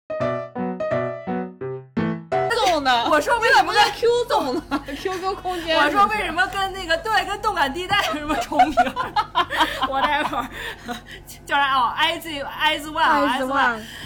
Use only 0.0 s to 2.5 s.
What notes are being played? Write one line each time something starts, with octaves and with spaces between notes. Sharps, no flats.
D#5
B2 D5 E5
F#3 B3
D#5
B2 D5 E5
F#3 B3
C3
E3 A3
C3 E5 F#5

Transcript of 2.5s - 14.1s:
zone 呢？我说为什么叫 Q 纵呢？QQ 空间。我说为什么跟那个对跟动感地带有什么重名？我待会儿 叫啥哦，I Z I Z One I Z One。